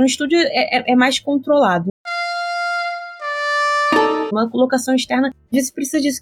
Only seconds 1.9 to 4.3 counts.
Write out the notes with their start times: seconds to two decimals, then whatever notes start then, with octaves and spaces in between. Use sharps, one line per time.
2.06 F5
3.22 D5
3.92 D#4 A4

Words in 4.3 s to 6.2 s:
Uma locação externa, às vezes precisa disso.